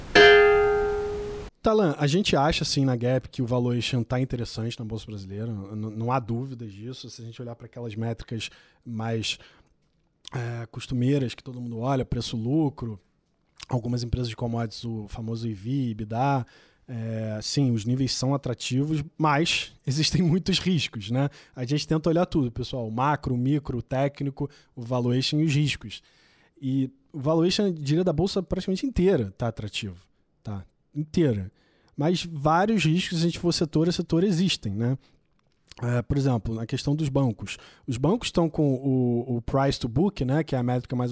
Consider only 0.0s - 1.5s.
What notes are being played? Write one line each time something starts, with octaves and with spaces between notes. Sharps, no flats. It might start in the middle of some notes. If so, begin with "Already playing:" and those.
G#4 F5 G5 A5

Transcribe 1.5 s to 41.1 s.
Talan, a gente acha assim na Gap que o valuation está interessante na bolsa brasileira, não, não, há dúvidas disso. Se a gente olhar para aquelas métricas mais é, costumeiras que todo mundo olha, preço-lucro, algumas empresas de commodities, o famoso EV, EBITDA, é, sim, os níveis são atrativos, mas existem muitos riscos, né? A gente tenta olhar tudo, pessoal, o macro, o micro, o técnico, o valuation e os riscos. E o valuation, diria, da bolsa praticamente inteira está atrativo, tá? Inteira. Mas vários riscos, se a gente for setor a setor, existem, né? É, por exemplo, na questão dos bancos. Os bancos estão com o, o price to book, né, que é a métrica mais